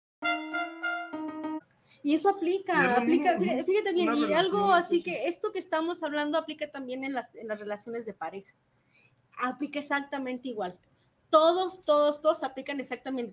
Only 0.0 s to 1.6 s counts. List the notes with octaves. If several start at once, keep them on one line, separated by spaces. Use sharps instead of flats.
D#4 F5
E4 F5
F5
D#4
D#4
D#4